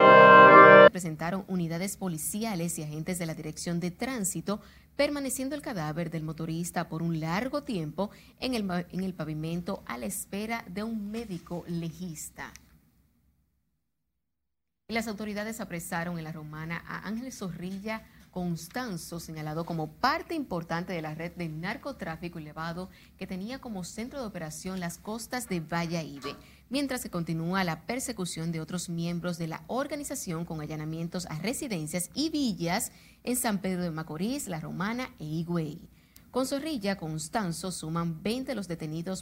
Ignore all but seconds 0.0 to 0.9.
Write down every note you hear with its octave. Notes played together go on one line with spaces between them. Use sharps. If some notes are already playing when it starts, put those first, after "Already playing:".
Already playing: C3 D#3 G3 C5
C3 D#3 G3 D5